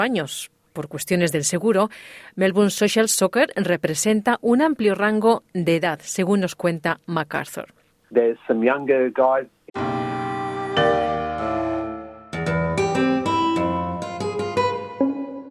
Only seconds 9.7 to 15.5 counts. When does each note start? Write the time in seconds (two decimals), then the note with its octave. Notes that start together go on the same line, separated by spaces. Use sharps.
9.76 F#1 B1 G4
10.77 D#2 A#3 A#4 D5 F5 D6 A6
11.39 A2 E6
12.33 E2
12.46 E2
12.77 G4
12.95 C4
13.26 E4
13.56 F2
14.02 F4
14.20 G#4
14.39 F4
14.57 B4
15.01 C#4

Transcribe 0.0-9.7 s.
años por cuestiones del seguro, Melbourne Social Soccer representa un amplio rango de edad, según nos cuenta MacArthur.